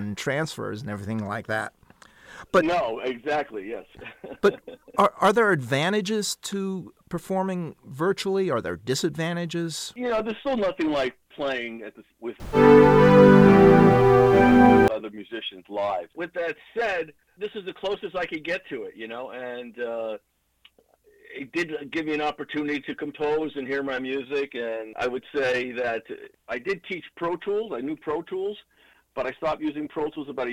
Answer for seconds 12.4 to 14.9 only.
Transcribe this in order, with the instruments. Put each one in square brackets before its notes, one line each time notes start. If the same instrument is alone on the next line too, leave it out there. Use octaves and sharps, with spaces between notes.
[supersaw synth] D3 G3 B3 A4
D3 G3 B3 B4
A2 E3 G3 B3 G4
B2 B3
A2 G3 B3 G5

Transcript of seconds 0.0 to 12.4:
and transfers and everything like that. But no, exactly, yes. but are are there advantages to performing virtually? Are there disadvantages? You know, there's still nothing like playing the, with